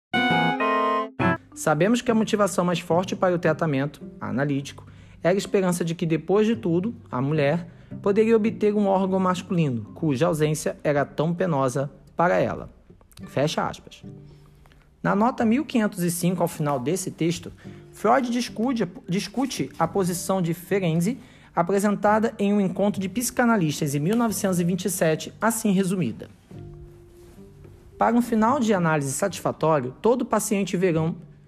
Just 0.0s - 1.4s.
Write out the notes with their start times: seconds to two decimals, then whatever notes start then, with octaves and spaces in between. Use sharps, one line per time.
0.14 B3 C4 F4 F#5
0.30 E3 F3 A#3 C4 G#4 G#5
0.60 A3 A#4 D#5 C6
1.20 G2 C3 F3 F#3 E4 G#5 A5